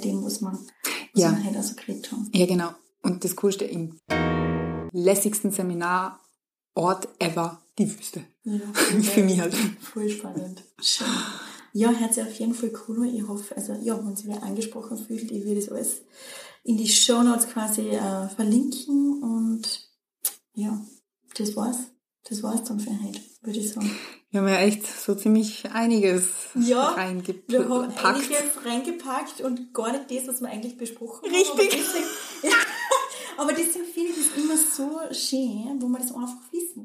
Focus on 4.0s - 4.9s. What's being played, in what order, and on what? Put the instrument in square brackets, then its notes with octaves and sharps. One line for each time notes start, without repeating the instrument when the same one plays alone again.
[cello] E2 [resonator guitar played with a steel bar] A#3 D#4 F#4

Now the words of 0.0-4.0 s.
dem, was man, was ja. man halt also gekriegt haben. Ja, genau. Und das Coolste im